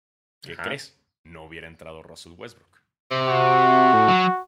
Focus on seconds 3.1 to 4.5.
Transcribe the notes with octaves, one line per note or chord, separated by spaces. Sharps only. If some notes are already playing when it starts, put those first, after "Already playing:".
Already playing: C3
F#4
A2
F#3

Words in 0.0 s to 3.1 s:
¿qué Ajá. crees? No hubiera entrado Russell Westbrook.